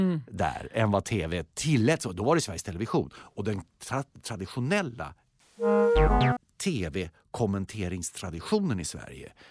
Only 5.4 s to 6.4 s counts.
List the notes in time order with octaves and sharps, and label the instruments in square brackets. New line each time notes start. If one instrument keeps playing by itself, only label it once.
[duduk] G#3 [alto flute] A#4
[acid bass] G1 [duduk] D#3
[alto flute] G#3 [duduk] B3
[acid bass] C3